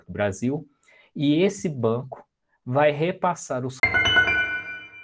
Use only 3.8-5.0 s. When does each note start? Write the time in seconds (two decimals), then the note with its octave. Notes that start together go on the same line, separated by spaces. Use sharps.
3.83 C7
3.94 F#6
4.05 F#7
4.16 F#6
4.27 D7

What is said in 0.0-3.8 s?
do Brasil, e esse banco vai repassar os